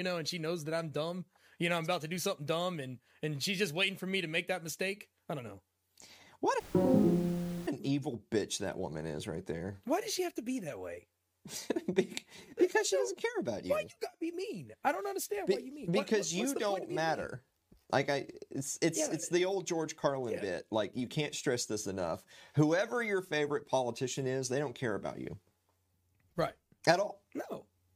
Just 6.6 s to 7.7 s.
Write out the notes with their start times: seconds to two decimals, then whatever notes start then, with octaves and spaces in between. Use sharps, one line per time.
6.75 F#3
6.84 C4
6.94 G#3
7.03 F3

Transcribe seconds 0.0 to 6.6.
you know, and she knows that I'm dumb. You know, I'm about to do something dumb, and and she's just waiting for me to make that mistake. I don't know. what